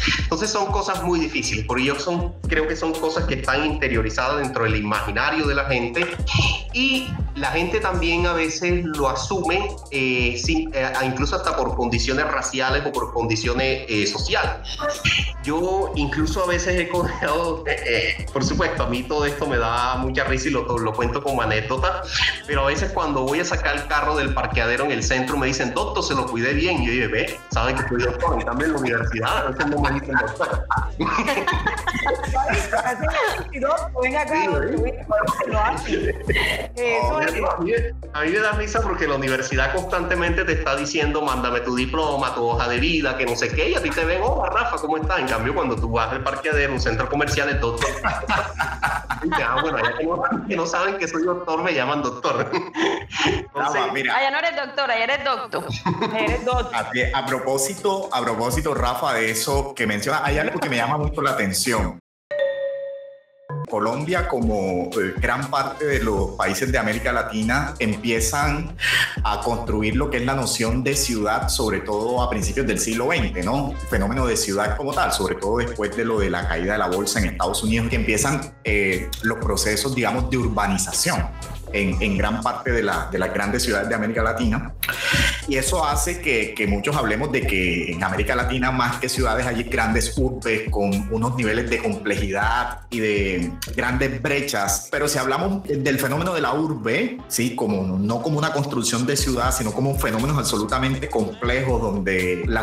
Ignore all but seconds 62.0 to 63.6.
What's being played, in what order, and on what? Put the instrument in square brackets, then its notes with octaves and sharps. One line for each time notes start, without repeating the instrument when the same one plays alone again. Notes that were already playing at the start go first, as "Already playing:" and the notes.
[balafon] D5
C#5
D3